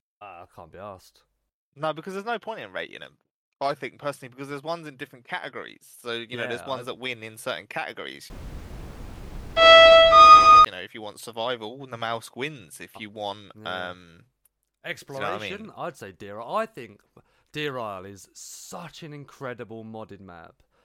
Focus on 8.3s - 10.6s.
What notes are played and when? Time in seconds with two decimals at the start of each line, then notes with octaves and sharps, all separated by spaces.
9.58 E5
10.13 D#6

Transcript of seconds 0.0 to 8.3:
Uh, I can't be asked. No, because there's no point in rating them I think personally, because there's ones in different categories. So you know, there's ones I- that win in certain categories.